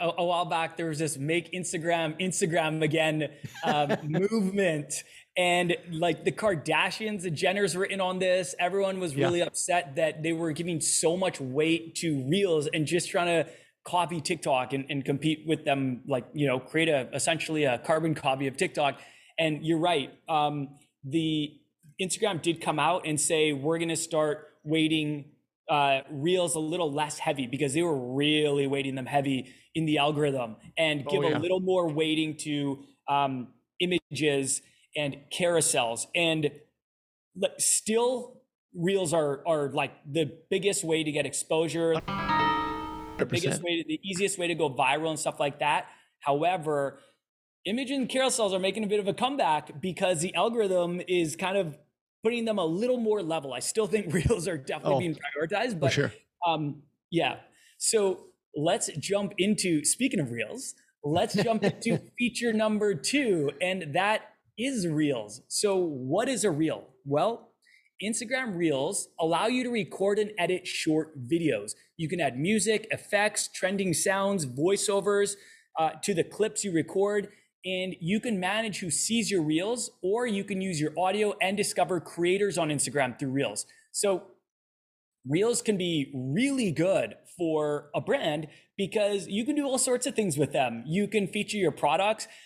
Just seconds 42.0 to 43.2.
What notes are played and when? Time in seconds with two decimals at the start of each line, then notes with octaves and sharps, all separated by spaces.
42.08 G3
42.18 E4
42.29 D#4
42.39 A4